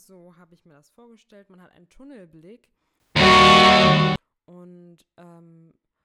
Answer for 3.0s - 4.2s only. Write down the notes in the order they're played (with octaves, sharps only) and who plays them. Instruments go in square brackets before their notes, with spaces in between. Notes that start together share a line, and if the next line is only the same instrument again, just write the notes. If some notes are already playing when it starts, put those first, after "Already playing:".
[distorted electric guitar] D#2 [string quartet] G3 F#4